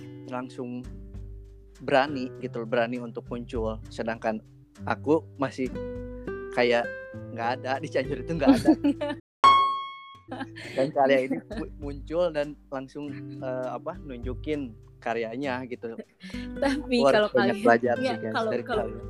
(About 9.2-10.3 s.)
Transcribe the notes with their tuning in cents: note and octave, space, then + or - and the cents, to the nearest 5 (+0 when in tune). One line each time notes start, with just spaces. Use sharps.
C#6 -25